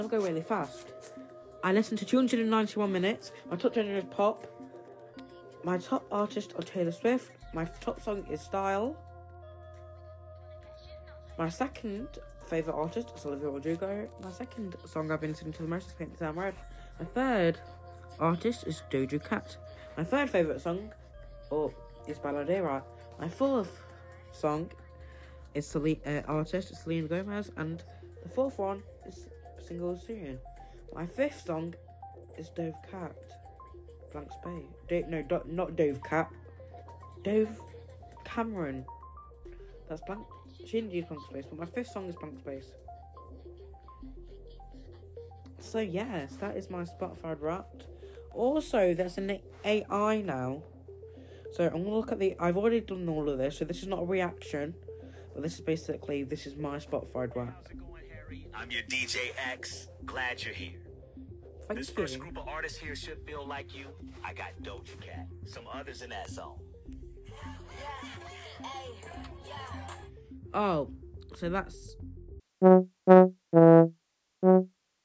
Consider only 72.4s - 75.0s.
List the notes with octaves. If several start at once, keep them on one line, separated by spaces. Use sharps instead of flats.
F#3
F#3
E3
F#3